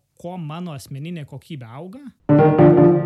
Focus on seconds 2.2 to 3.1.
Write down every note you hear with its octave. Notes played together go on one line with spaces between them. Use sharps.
D3
D#3
D3 F3
D3 F3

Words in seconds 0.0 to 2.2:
ko mano asmeninė kokybė auga